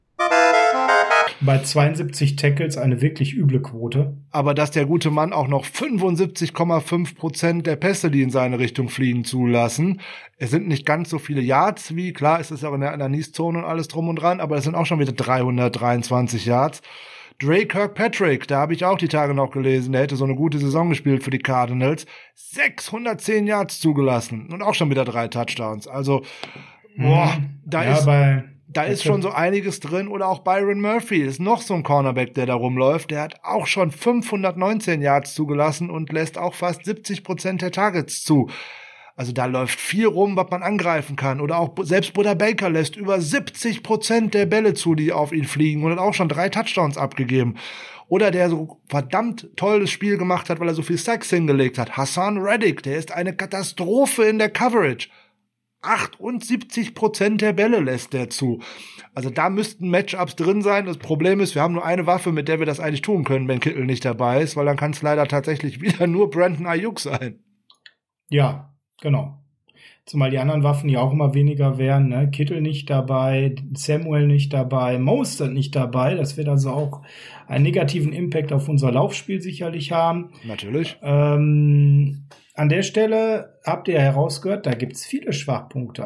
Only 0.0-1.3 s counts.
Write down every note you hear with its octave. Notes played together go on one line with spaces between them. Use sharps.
F4 D#5 D6
E4 B4 F5 A5
A4 E5 F5
C4
G#4 C5 D#5 F5 F#5 A#5
A#4 D#5 E5 F#5 G#5